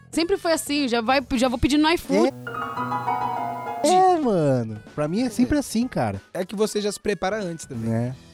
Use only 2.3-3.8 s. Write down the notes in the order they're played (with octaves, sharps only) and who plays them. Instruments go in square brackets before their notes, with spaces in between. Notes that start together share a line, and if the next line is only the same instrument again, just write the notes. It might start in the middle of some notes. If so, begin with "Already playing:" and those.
Already playing: [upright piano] B2
A#3 F6
D#6
C#6 F6
B2 B5 D#6
G#5 B5
A#3 F#5 A#5
G#5 B5
B2 F5
A#3 F5 G#5